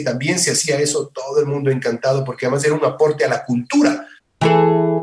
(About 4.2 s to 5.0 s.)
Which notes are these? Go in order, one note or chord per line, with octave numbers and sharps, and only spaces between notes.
E3 G#4 A4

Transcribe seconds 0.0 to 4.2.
también se hacía eso, todo el mundo encantado, porque además era un aporte a la cultura